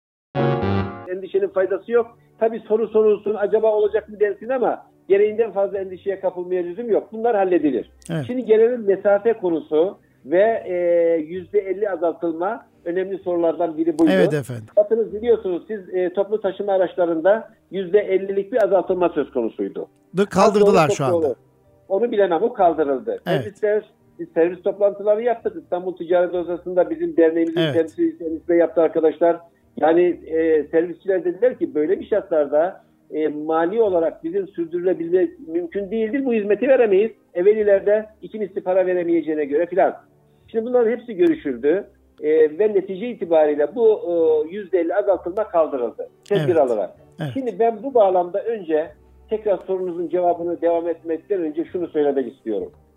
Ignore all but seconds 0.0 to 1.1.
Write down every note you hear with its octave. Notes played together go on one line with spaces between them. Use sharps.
A#2 C#3 A#3 C#4 F#4
G2